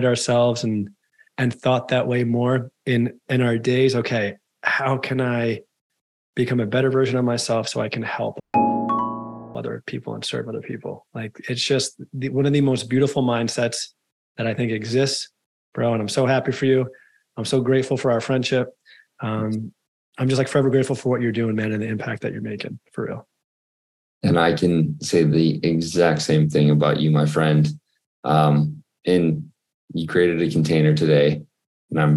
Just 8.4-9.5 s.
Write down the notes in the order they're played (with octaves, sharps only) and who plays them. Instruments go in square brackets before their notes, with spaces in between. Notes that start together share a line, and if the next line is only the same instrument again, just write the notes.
[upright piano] A#1 A#2 G#3 C#4 E4 [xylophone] G#5
[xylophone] C#6
B5